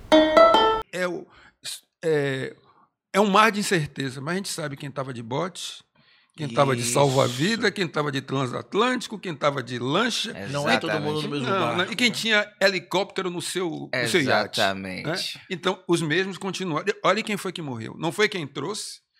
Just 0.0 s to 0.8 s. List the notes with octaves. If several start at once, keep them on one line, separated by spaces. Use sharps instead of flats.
D#4
E5
A4